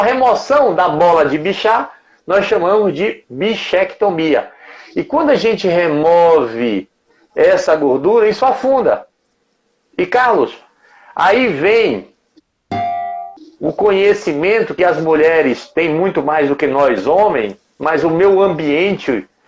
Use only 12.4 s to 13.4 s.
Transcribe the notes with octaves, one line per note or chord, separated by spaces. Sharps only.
G4 F5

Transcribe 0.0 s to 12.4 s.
a remoção da bola de bichar nós chamamos de bichectomia. E quando a gente remove essa gordura, isso afunda. E Carlos, aí vem